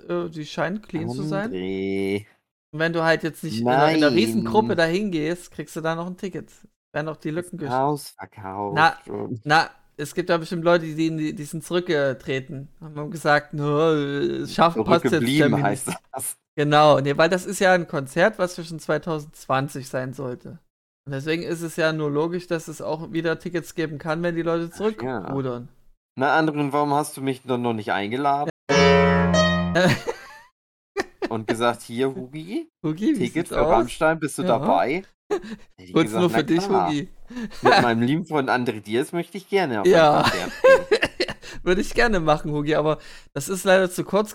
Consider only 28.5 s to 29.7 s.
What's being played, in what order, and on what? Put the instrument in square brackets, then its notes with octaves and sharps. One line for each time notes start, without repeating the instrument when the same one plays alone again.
[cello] F2 F3 [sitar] C#3 A4
[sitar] D#5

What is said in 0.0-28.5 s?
äh, die scheint clean zu sein. André. Und wenn du halt jetzt nicht in einer, in einer Nein. Riesengruppe dahin gehst, kriegst du da noch ein Ticket. Werden noch die Lücken geschlossen. Ausverkauft. Na. Na, es gibt ja bestimmt Leute, die, die, die sind zurückgetreten. Haben gesagt, no, schaffen passt jetzt Termin heißt das. Genau, nee, weil das ist ja ein Konzert, was zwischen 2020 sein sollte. Und deswegen ist es ja nur logisch, dass es auch wieder Tickets geben kann, wenn die Leute ja. zurückrudern. Na, André, und warum hast du mich dann noch nicht eingeladen